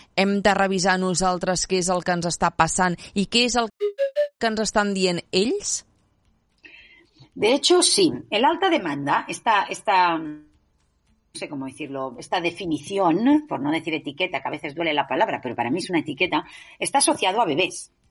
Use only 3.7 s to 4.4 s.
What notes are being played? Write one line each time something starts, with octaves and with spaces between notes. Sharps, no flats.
G#4
C#5
D5